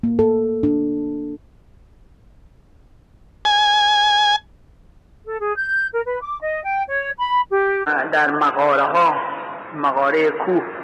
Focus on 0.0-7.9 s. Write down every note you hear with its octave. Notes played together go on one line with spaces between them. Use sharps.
A#3
A4
D4
G#5
A4
G#4
G6
A#4
B4
D6
D#5
G5
C#5
B5
G4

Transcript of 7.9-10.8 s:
در مغاره ها مغاره کوه.